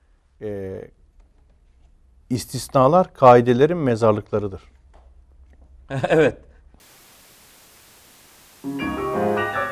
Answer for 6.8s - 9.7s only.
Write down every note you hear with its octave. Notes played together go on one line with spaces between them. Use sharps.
C#3
C#2 D#4 C#6 G#6 D7 F7
G4 D#5 C#6 E6
G#2 G#3 F4 C5
G5 D6 F#6 A#6 E7 F7
C#5 D6 E6 F#6 G#6 A6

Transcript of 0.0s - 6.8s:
Ee, istisnalar kaidelerin mezarlıklarıdır. evet.